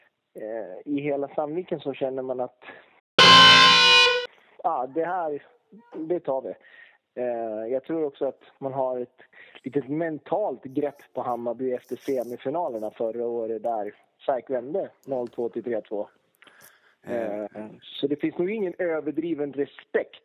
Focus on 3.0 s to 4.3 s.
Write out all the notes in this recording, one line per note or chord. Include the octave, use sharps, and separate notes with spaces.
B4 C6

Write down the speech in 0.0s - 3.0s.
eh, i hela Sandviken så känner man att